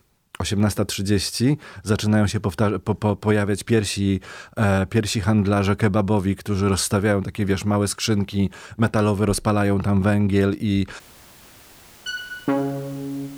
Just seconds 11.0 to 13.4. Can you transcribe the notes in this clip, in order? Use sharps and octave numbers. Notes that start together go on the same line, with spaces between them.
F#6
C#3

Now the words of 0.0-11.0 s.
18.30 zaczynają się po, po, pojawiać piersi, e, piersi handlarze kebabowi, którzy rozstawiają takie, wiesz, małe skrzynki metalowe, rozpalają tam węgiel i